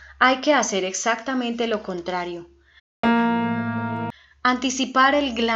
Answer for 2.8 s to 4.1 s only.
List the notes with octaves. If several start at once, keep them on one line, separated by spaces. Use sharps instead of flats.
A2 F3 A3 A#3
A2 E3 A3 E4 A#4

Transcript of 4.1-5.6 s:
anticipar el,